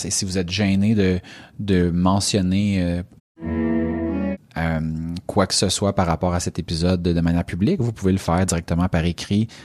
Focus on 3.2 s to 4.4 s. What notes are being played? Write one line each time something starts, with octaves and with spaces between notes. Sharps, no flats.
E2 E3 A#3
G3 C#4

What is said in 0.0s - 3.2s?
Et si vous êtes gêné de, de mentionner euh,